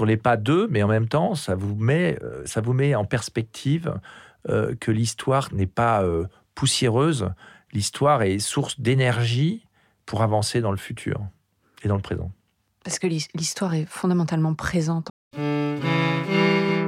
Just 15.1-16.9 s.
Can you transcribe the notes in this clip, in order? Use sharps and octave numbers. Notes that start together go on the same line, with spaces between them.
D3
C#3 E3
E3 G3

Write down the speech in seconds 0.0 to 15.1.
les pas d'eux, mais en même temps, ça vous met, euh, ça vous met en perspective euh, que l'histoire n'est pas poussiéreuse. L'histoire est source d'énergie pour avancer dans le futur et dans le présent. Parce que l'histoire est fondamentalement présente,